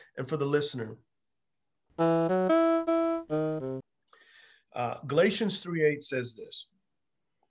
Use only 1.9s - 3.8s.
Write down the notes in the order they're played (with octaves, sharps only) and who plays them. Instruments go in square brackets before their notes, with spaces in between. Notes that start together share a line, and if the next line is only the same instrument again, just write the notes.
[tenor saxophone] E3
F#3
E4
E4
D#3
C3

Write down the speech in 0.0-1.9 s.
and for the listener.